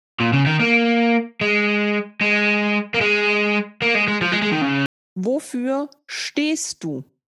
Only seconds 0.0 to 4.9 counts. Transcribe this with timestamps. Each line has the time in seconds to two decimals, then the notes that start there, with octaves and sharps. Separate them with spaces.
0.20 A#2
0.33 C#3
0.46 D#3
0.60 A#3
1.41 G#3
2.21 G#3
2.94 A#3
3.01 G#3
3.82 A#3
3.95 G#3
4.08 G#3
4.22 F3
4.32 G#3
4.42 G#3
4.52 D#3
4.62 C#3